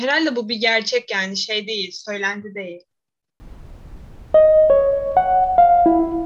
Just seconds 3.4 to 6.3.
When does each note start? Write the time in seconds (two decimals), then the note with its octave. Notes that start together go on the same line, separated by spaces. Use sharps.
4.34 D#5
4.70 C#5
5.17 F#5
5.58 F5
5.86 E4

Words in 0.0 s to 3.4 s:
Herhalde bu bir gerçek yani şey değil, söylenti değil.